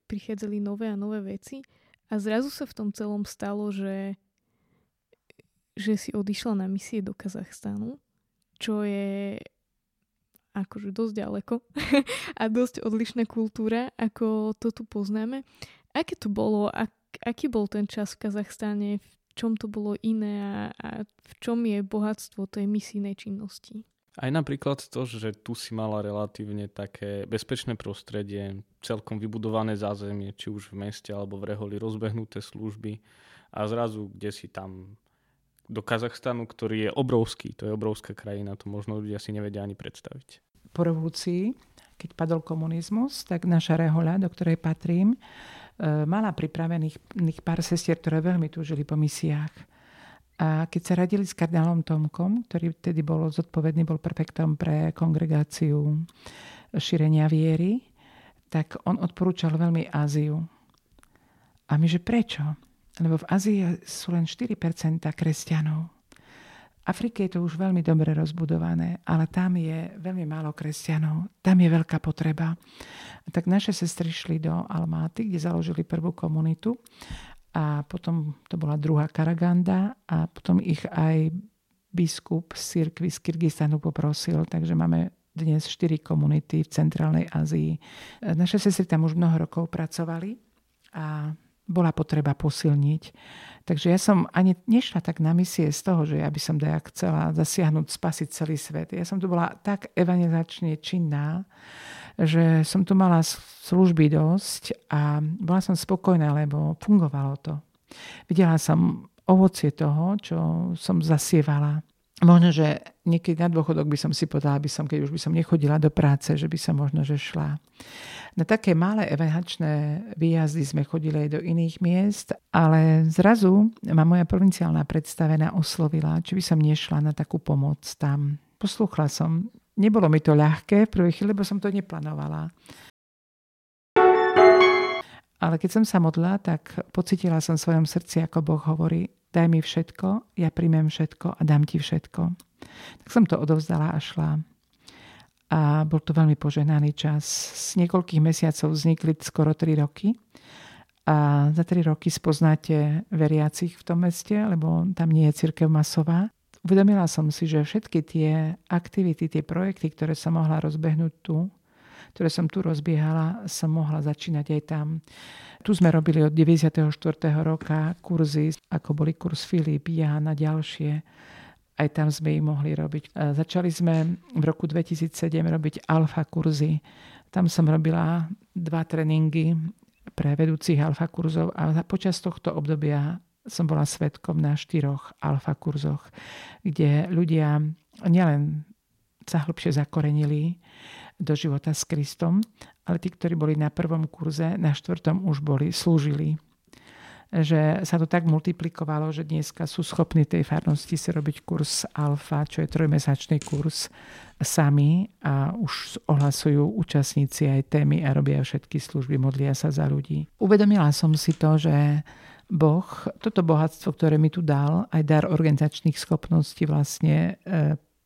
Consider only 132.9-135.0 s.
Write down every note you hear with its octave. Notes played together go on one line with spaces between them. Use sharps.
F#4 A4
A6
F#4 G#4 E5 C7
C#6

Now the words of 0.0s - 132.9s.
prichádzali nové a nové veci. A zrazu sa v tom celom stalo, že že si odišla na misie do Kazachstanu, čo je akože dosť ďaleko a dosť odlišná kultúra, ako to tu poznáme. Aké to bolo? Ak, aký bol ten čas v Kazachstane? V čom to bolo iné a, a v čom je bohatstvo tej misijnej činnosti? Aj napríklad to, že tu si mala relatívne také bezpečné prostredie, celkom vybudované zázemie, či už v meste alebo v Reholi, rozbehnuté služby a zrazu, kde si tam do Kazachstanu, ktorý je obrovský. To je obrovská krajina, to možno ľudia si nevedia ani predstaviť. Po revolúcii, keď padol komunizmus, tak naša rehoľa, do ktorej patrím, e, mala pripravených pár sestier, ktoré veľmi túžili po misiách. A keď sa radili s kardinálom Tomkom, ktorý vtedy bol zodpovedný, bol perfektom pre kongregáciu šírenia viery, tak on odporúčal veľmi Áziu. A my, že prečo? Lebo v Ázii sú len 4% kresťanov. V Afrike je to už veľmi dobre rozbudované, ale tam je veľmi málo kresťanov. Tam je veľká potreba. Tak naše sestry šli do Almáty, kde založili prvú komunitu a potom to bola druhá Karaganda a potom ich aj biskup z cirkvi z Kyrgyzstanu poprosil, takže máme dnes štyri komunity v Centrálnej Ázii. Naše sestry tam už mnoho rokov pracovali a bola potreba posilniť. Takže ja som ani nešla tak na misie z toho, že ja by som dajak chcela zasiahnuť, spasiť celý svet. Ja som tu bola tak evangelizačne činná, že som tu mala služby dosť a bola som spokojná, lebo fungovalo to. Videla som ovocie toho, čo som zasievala. Možno, že niekedy na dôchodok by som si povedala, by som, keď už by som nechodila do práce, že by som možno, že šla. Na také malé evangeličné výjazdy sme chodili aj do iných miest, ale zrazu ma moja provinciálna predstavená oslovila, či by som nešla na takú pomoc tam. Poslúchla som. Nebolo mi to ľahké v prvej chvíli, lebo som to neplánovala.